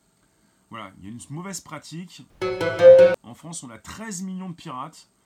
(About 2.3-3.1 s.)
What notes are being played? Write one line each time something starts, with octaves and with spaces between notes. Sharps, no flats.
F#3
E3
F3
F#3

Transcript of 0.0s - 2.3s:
Voilà, il y a une mauvaise pratique.